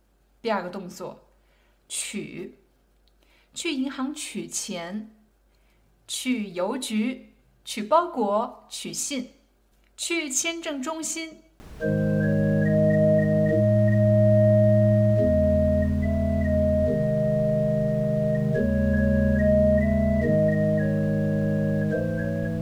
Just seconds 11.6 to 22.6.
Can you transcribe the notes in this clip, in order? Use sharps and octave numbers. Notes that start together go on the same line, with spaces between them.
G#2 D#3 G#3 C5
C#5
D#5
D#5
D#5
A2 G#3 D#5
D#5
E2 C#3 G#3
E5
D#5
C3 D#3 G#3
D#2 C#3 G#3 C#5
C#5
D#5
E5
G#2 D#3 G#3 D#5
D#5
C#5
G#2 E3 A3 C5
C#5